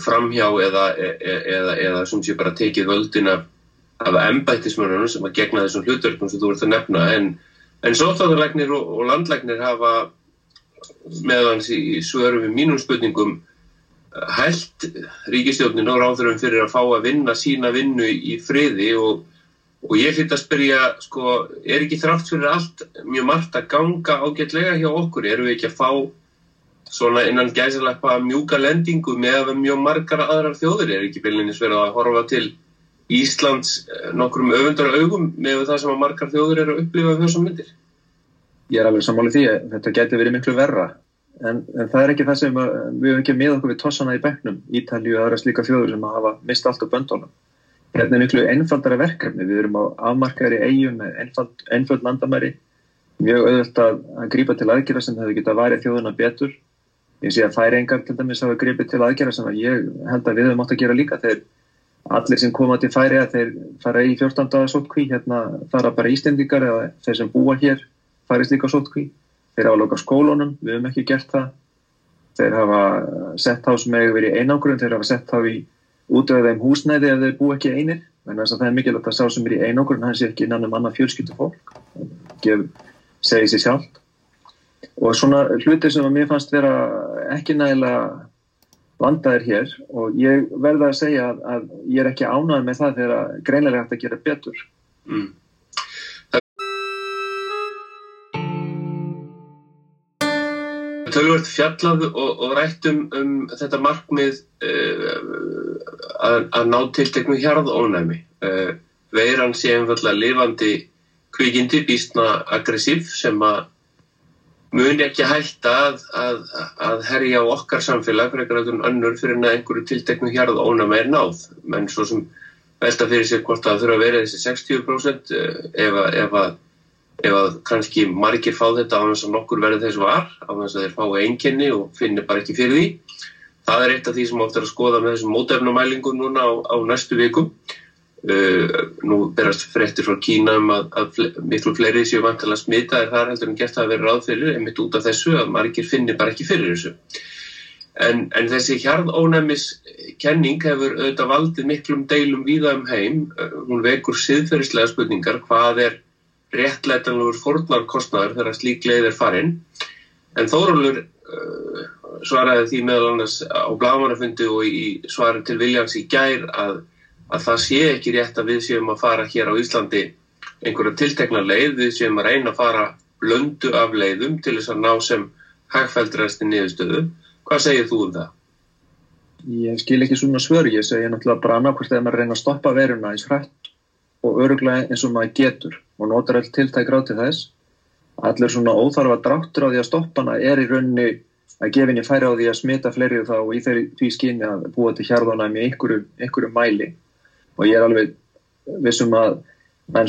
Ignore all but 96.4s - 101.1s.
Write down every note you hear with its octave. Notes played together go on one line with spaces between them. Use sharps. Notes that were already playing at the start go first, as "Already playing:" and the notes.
G4 E6
G#4
D3 F3 A4
D4